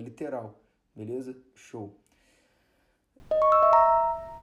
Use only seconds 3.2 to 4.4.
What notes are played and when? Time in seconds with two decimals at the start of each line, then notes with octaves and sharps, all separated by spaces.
3.31 D#5
3.42 C#6
3.52 E6
3.63 E5
3.73 A#5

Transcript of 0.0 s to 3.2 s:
literal. Beleza? Show